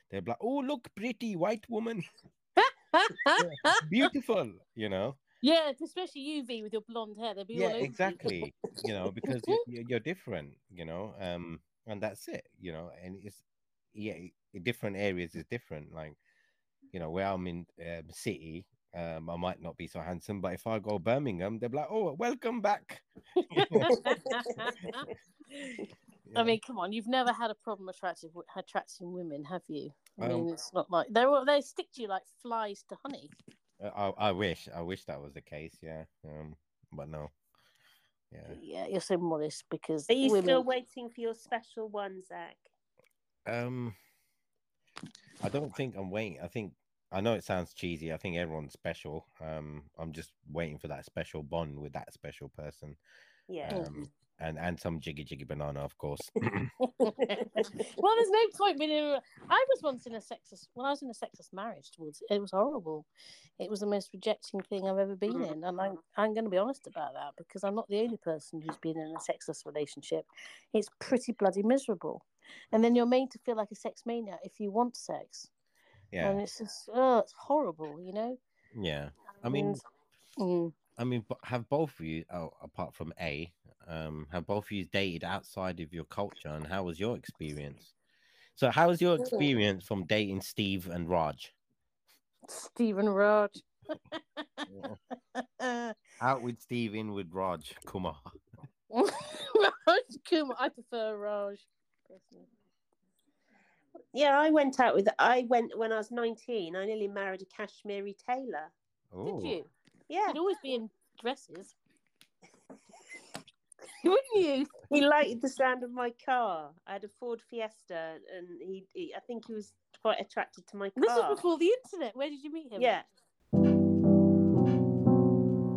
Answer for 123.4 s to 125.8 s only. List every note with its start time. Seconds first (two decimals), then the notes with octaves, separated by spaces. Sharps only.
123.53 G2 E3 G3 B3
124.04 G2 E3 G3 B3
124.53 B2 F#3 C4
125.05 B2 F#3 C4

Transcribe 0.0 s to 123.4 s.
They're like, "Oh, look, pretty white woman, beautiful," you know. yeah, especially you, V, with your blonde hair. They'll be yeah over you. exactly you know because you- you're, you're different you know um and that's it you know and it's yeah different areas is different like you know where i'm in um, city um i might not be so handsome but if i go birmingham they're like oh welcome back I mean, come on, you've never had a problem attractive attracting women, have you? I Um, mean, it's not like they're all- they stick to you like flies to honey. I, I wish i wish that was the case yeah um but no yeah Yeah, you're so modest because Are you women. still waiting for your special one, Zach? um i don't think i'm waiting i think i know it sounds cheesy i think everyone's special um i'm just waiting for that special bond with that special person Yeah. um, and and some jiggy jiggy banana, of course. well, there's no point being. In, I was once in a sexist. When I was in a sexist marriage towards it, it was horrible. It was the most rejecting thing I've ever been in, and I'm I'm going to be honest about that because I'm not the only person who's been in a sexist relationship. It's pretty bloody miserable, and then you're made to feel like a sex maniac if you want sex, yeah, and it's just oh, it's horrible, you know. yeah. I mean, And- Mm. I mean, have both of you, oh, apart from A, um, have both of you dated outside of your culture, and how was your experience? So, how was your experience from dating Steve and Raj? Stephen Raj. Out with Steve, in with Raj Kumar. Raj Kumar. I prefer Raj. personally. Yeah, I went out with. I went when I was nineteen. I nearly married a Kashmiri tailor. Oh, Did you? Yeah, You'd always be in dresses. Wouldn't you? he liked the sound of my car. I had a Ford Fiesta, and he, he I think he was quite attracted to my car. This was before the internet. Where did you meet him? Yeah,